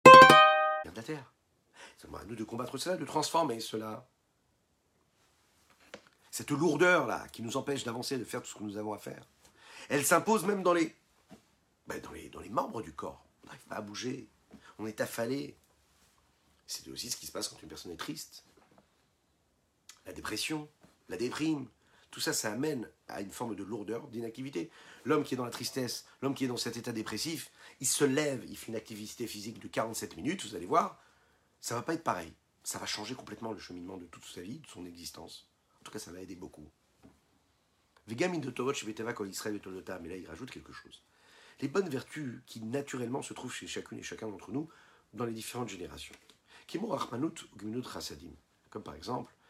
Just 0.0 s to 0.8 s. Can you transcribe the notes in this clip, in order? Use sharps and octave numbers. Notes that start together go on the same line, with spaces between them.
C5
C#6
G5
D#5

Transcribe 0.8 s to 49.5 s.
vient de la terre. C'est à nous de combattre cela, de transformer cela. Cette lourdeur-là qui nous empêche d'avancer, de faire tout ce que nous avons à faire. Elle s'impose même dans les, ben, dans les, dans les membres du corps. On n'arrive pas à bouger. On est affalé. C'est aussi ce qui se passe quand une personne est triste. La dépression, la déprime, tout ça, ça amène à une forme de lourdeur, d'inactivité. L'homme qui est dans la tristesse, l'homme qui est dans cet état dépressif, il se lève, il fait une activité physique de 47 minutes, vous allez voir, ça va pas être pareil. Ça va changer complètement le cheminement de toute sa vie, de son existence. En tout cas, ça va aider beaucoup. Mais là, il rajoute quelque chose. Les bonnes vertus qui naturellement se trouvent chez chacune et chacun d'entre nous dans les différentes générations. Comme par exemple